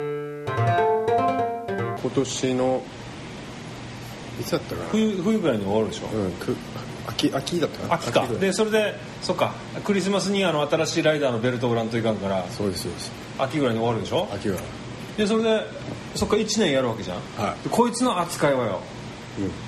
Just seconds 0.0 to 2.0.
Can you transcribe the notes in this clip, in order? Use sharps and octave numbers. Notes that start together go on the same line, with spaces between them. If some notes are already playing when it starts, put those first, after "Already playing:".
Already playing: D3
C3
A#2
F3
A3
A#3
C4
C4
A#3
G3
A#2